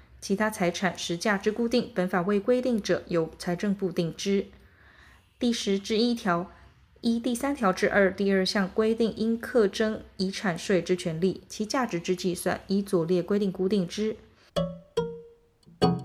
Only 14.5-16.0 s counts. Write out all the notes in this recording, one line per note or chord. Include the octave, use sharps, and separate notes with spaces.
C#5 D5 E5
A#4
C2 F2 G#4 F#5 C#6